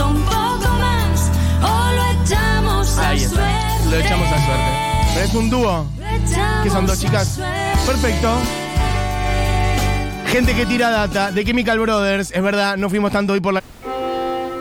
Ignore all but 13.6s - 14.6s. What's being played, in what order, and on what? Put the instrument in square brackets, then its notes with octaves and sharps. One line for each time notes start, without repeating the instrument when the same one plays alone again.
[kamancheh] C4 [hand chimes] G4 A#4
[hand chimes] F4